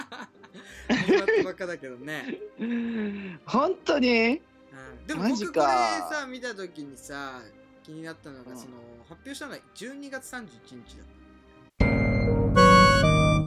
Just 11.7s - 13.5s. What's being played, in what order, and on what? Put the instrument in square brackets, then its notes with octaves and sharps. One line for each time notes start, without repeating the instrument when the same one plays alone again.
[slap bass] D#1 G#1 C#3 [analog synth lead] C7
[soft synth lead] A#4
[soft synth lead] F#3 [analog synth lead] B4 [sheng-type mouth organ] C#5 C#6 F#6
[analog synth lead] D#3 [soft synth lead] D#5 [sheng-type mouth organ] D6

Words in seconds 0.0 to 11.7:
ったばっかだけどね、本当に？うん、でも僕これかさ見た時にさ気になったのが、うん。その 発表したのが12月31日だ